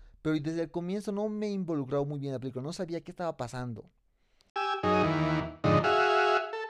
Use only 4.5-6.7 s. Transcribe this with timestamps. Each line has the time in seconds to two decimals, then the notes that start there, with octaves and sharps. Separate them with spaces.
4.56 G4 G#5 E6
4.83 F#2 D#4 G#4
5.03 D#2 E3
5.64 F2 G#2 D3 D#4
5.84 F#4 G#4 E5 F5
6.53 A4